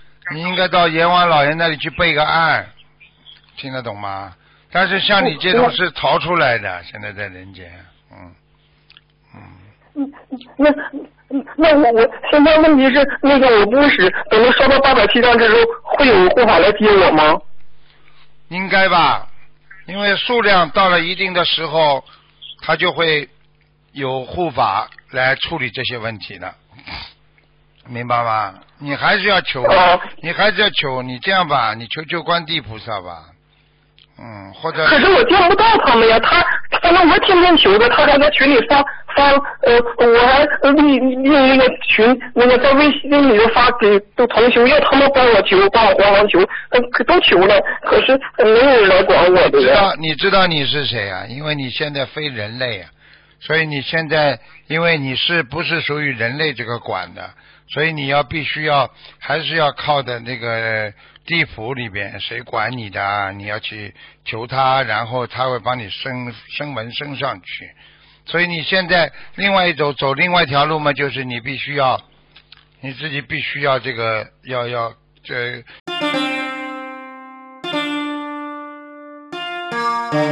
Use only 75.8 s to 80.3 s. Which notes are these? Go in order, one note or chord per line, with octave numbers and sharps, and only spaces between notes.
F4
D4
C4
F4
D4
F4
A#3
D3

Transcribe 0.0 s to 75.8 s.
你应该到阎王老爷那里去备个案，听得懂吗？但是像你这种是逃出来的，现在在人间，嗯嗯。嗯，那嗯那我我现在问题是那个我不会使，等到烧到八百七张之后，会有护法来接我吗？应该吧，因为数量到了一定的时候，他就会有护法来处理这些问题的，明白吗？你还是要求，哦。你还是要求，你这样吧，你求求观地菩萨吧，嗯，或者可是我见不到他们呀，他反正我天天求的，他还在群里发发，呃，我还呃利利用那个群，那个在微信里头发给都同学，要他们帮我求，帮我帮忙求，呃，可都求了，可是呃没有人来管我的道你知道你是谁啊？因为你现在非人类啊，所以你现在因为你是不是属于人类这个管的，所以你要必须要还是要靠的那个地府里边谁管你的啊，你要去求他，然后他会帮你升升门升上去。所以你现在另外一走走另外一条路嘛，就是你必须要你自己必须要这个要要这